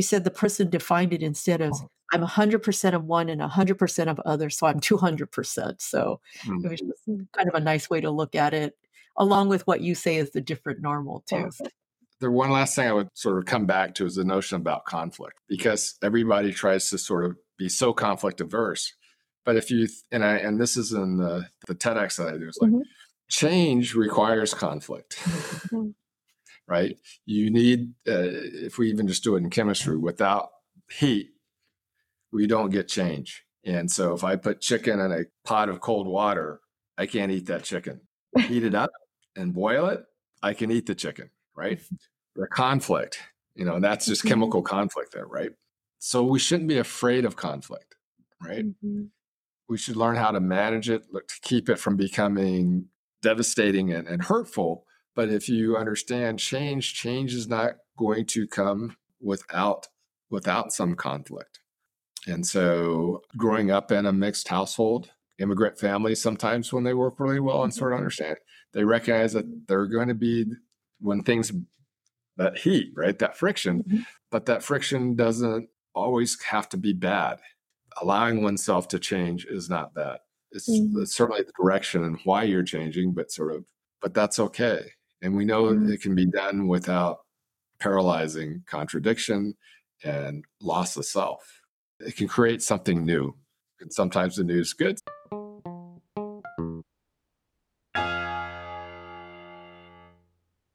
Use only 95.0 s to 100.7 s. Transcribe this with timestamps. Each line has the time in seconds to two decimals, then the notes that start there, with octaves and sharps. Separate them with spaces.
95.07 D5
95.32 G#3
95.66 F3
96.17 G#3
96.45 F5
96.58 E2
97.95 F2 F5 G#5 G#6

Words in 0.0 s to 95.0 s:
said the person defined it instead of I'm 100% of one and 100% of other, so I'm 200%. So mm-hmm. it was just kind of a nice way to look at it, along with what you say is the different normal too. The one last thing I would sort of come back to is the notion about conflict, because everybody tries to sort of be so conflict averse. But if you and I and this is in the, the TEDx that I do, is like mm-hmm change requires conflict mm-hmm. right you need uh, if we even just do it in chemistry without heat we don't get change and so if i put chicken in a pot of cold water i can't eat that chicken heat it up and boil it i can eat the chicken right the conflict you know and that's just mm-hmm. chemical conflict there right so we shouldn't be afraid of conflict right mm-hmm. we should learn how to manage it look, to keep it from becoming devastating and, and hurtful. But if you understand change, change is not going to come without without some conflict. And so growing up in a mixed household, immigrant families sometimes when they work really well and sort of understand, they recognize that they're going to be when things that heat, right? That friction, mm-hmm. but that friction doesn't always have to be bad. Allowing oneself to change is not bad. It's, mm-hmm. certainly the direction and why you're changing, but sort of, but that's okay. And we know mm-hmm. it can be done without paralyzing contradiction and loss of self. It can create something new. And sometimes the news is good,